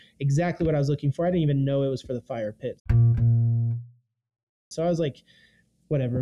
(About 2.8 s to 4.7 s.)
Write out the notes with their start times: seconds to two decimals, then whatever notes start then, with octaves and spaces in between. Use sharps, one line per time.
2.89 A#2
3.17 A#2